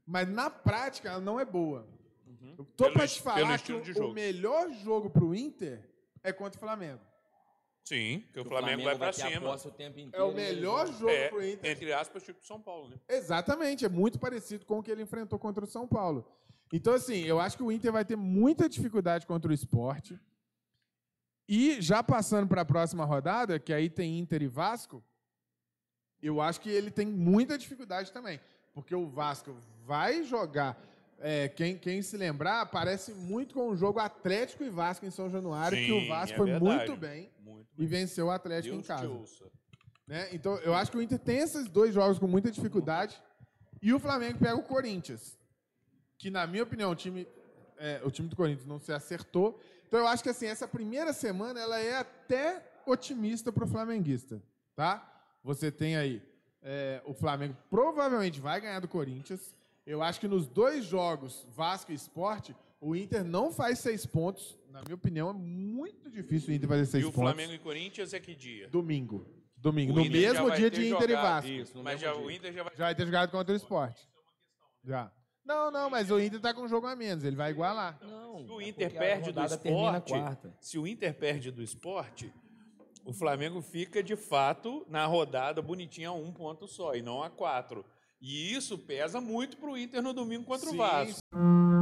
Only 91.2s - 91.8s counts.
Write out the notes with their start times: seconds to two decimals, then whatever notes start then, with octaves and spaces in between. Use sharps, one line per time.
91.36 F3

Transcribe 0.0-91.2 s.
Mas na prática, ela não é boa. Eu tô Pelo pra est- te falar que o, o jogo. melhor jogo pro Inter é contra o Flamengo. Sim, que o O Flamengo, vai para cima. o tempo É o melhor jogo É, pro Inter. entre aspas, tipo São Paulo, né? Exatamente, é muito parecido com o que ele enfrentou contra o São Paulo. Então, assim, eu acho que o Inter vai ter muita dificuldade contra o esporte. E já passando para a próxima rodada, que aí tem Inter e Vasco, eu acho que ele tem muita dificuldade também. Porque o Vasco vai jogar. é, quem, quem se lembrar, parece muito com o jogo Atlético e Vasco em São Januário, que o Sim, Vasco é foi verdade. muito bem Muito e venceu o Atlético Deus em casa. né? Então, eu acho que o Inter tem esses dois jogos com muita dificuldade. E o Flamengo pega o Corinthians. Que, na minha opinião, o time, é, o time do Corinthians não se acertou. Então, eu acho que assim, essa primeira semana ela é até otimista para o flamenguista. Tá? Você tem aí é, o Flamengo provavelmente vai ganhar do Corinthians. Eu acho que nos dois jogos, Vasco e Esporte, o Inter não faz seis pontos. Na minha opinião, é muito difícil o Inter fazer seis E o pontos. Flamengo e Corinthians é que dia? Domingo. Domingo. O no Inter mesmo dia de Inter e jogado, Vasco. Isso, no Mas mesmo já, dia. o Inter já vai... Já vai ter jogado contra o esporte. Já. Não, não, mas o Inter tá com um jogo a menos. Ele vai igualar. Não, Se o é Inter perde do esporte, se o Inter perde do esporte, o Flamengo fica de fato na rodada bonitinha a um ponto só e não a quatro. E isso pesa muito pro Inter no domingo contra o Vasco.